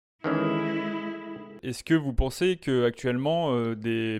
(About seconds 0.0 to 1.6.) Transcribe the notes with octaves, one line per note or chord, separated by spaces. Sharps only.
D#3 E3 G#3 C#4 E4 G#4 A4 D#6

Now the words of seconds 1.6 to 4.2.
est-ce que vous pensez que actuellement euh, des